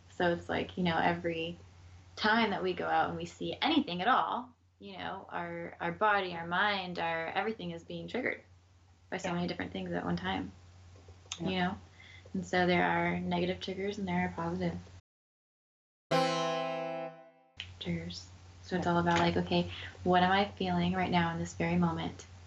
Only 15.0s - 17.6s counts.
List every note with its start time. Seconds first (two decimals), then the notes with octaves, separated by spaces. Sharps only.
16.11 E3 C4